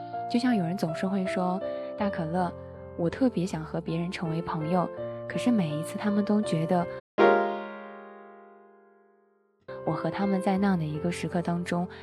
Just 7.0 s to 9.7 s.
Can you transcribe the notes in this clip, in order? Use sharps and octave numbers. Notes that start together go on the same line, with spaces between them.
G#3 F4 G4 A#4 C#5 F5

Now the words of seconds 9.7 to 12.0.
我和他们在那样的一个时刻当中